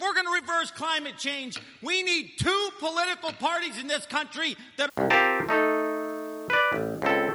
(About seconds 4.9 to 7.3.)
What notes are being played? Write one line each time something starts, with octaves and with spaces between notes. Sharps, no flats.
C2
C4 F4 G4 A#4 A5
A3 D#4 A4
B4 D5
A1
C#2 C4 A4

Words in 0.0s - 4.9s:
we're going to reverse climate change, we need two political parties in this country that